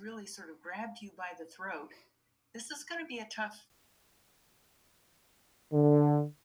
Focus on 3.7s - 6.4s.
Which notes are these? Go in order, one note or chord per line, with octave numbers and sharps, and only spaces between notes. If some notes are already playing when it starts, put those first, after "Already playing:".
D3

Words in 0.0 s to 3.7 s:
really sort of grabbed you by the throat, this is going to be a tough